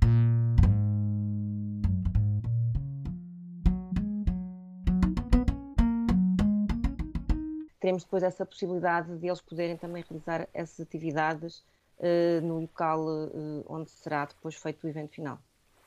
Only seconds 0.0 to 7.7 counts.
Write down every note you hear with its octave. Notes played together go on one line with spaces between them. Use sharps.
A#2
F#2
G#2
F#2
F#2
G#2
A#2
C#3
F3
F#3
G#3
F#3
F#3
D#4
B3
B3
C#4
A#3
F#3
G#3
A#3
C#4
D#4
C#4
D#4